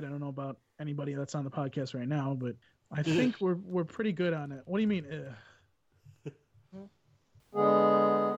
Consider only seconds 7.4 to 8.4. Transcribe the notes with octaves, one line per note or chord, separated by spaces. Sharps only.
D3 G#3 B3 G#4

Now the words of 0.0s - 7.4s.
I don't know about anybody that's on the podcast right now, but I think we're we're pretty good on it. What do you mean? Ugh?